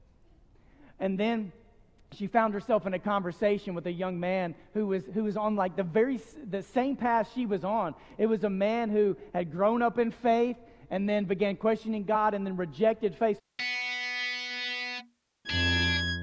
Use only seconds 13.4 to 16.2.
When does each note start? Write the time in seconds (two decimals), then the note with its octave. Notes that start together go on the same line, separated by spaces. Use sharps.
13.60 B3
15.50 F2 D4 G#6